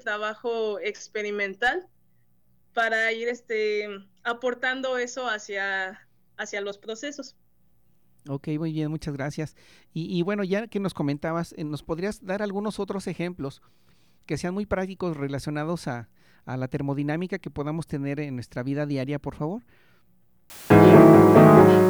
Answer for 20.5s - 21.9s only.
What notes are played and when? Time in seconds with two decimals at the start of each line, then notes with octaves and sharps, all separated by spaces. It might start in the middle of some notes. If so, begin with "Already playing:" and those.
20.70 G#2 E3
20.83 F#3
20.92 D#3 E3 A3 E4
21.13 G#2
21.34 D#3 A3 E4
21.46 G#3
21.56 G#2 F#3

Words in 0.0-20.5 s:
trabajo experimental para ir este, aportando eso hacia, hacia los procesos. Ok, muy bien, muchas gracias. Y, bueno, ya que nos comentabas, eh, ¿nos podrías dar algunos otros ejemplos que sean muy prácticos relacionados a, a la termodinámica que podamos tener en nuestra vida diaria, por favor?